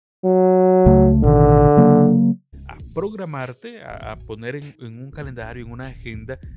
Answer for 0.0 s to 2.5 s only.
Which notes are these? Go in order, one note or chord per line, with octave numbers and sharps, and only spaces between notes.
F#3
C#2 C#3 A3
A1 B2 D3 D#3
C#3 F#3 A#3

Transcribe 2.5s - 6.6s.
a programarte, a, poner en, un calendario, en una agenda,